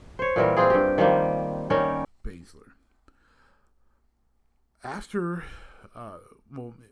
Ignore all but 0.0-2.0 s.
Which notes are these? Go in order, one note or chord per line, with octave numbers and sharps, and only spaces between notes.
C5 C#5
A#2 E3 G3 A#4
C4 F4 G#4
G2 G4
D#3 F3 G3 A#3
D#3 G3 C#4 A#4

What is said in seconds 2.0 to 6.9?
Baszler. After, uh, well,